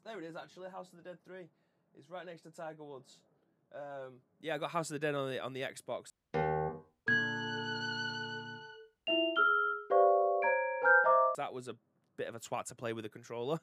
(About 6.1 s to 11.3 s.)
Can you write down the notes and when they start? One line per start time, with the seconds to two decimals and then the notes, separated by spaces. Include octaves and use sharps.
6.34 D#2
7.08 A#2 D3 A4 F#6 G#6
9.07 E4 F4 E5 F7
9.36 G#4 E6 F6 G7
9.90 G4 B4 C5 D5 F5 C#6
10.42 C5 C#5 A#5 G#6 D7
10.82 B4 C5 G#5 A#5 F6 G6
11.04 C5 D#5 E5 A#5 D6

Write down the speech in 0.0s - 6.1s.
There it is, actually. House of the Dead 3. It's right next to Tiger Woods. Um, yeah, I got House of the Dead on the on the Xbox.